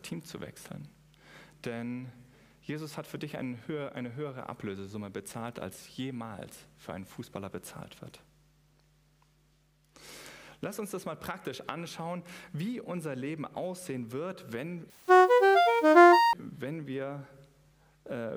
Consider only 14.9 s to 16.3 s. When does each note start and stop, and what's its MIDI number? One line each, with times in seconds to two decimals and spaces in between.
15.09 15.24 66
15.29 15.37 71
15.41 15.54 67
15.55 15.67 77
15.67 15.79 70
15.83 15.92 63
15.95 16.12 65
16.12 16.31 82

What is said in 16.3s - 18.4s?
wenn, wir, äh,